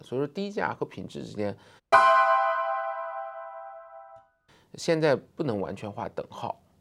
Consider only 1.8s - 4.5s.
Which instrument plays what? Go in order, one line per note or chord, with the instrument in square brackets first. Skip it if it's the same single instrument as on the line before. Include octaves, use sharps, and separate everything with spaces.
[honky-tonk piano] E5 G5 B5 C6 D#6 F#6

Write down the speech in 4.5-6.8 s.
现在不能完全划等号，